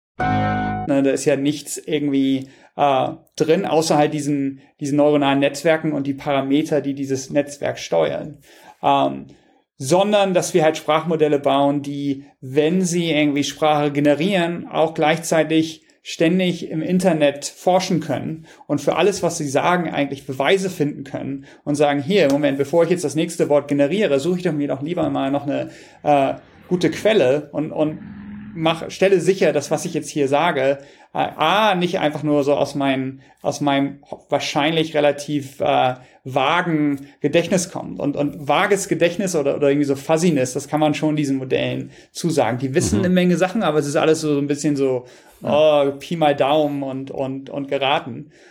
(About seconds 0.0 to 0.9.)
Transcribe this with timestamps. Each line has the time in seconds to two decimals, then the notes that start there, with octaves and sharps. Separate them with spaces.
0.20 G#1 G#2 C4 F#5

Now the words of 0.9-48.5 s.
Ne? Da ist ja nichts irgendwie äh, drin, außer halt diesen, diesen neuronalen Netzwerken und die Parameter, die dieses Netzwerk steuern. Ähm, sondern dass wir halt Sprachmodelle bauen, die, wenn sie irgendwie Sprache generieren, auch gleichzeitig ständig im Internet forschen können und für alles, was sie sagen, eigentlich Beweise finden können und sagen, hier, Moment, bevor ich jetzt das nächste Wort generiere, suche ich doch mir doch lieber mal noch eine äh, gute Quelle und, und mach, stelle sicher, dass was ich jetzt hier sage, äh, a nicht einfach nur so aus meinem aus meinem wahrscheinlich relativ äh, vagen Gedächtnis kommt und und vages Gedächtnis oder oder irgendwie so Fuzziness, das kann man schon diesen Modellen zusagen. Die wissen mhm. eine Menge Sachen, aber es ist alles so, so ein bisschen so oh, Pi mal Daumen und und und geraten.